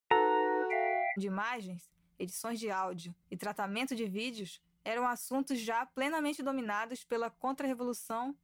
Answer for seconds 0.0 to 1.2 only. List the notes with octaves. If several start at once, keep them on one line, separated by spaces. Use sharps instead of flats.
D#4 F#4 A4 B4 A#5
E5 F5 G5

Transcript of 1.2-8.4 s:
de imagens, edições de áudio e tratamento de vídeos eram assuntos já plenamente dominados pela Contra-Revolução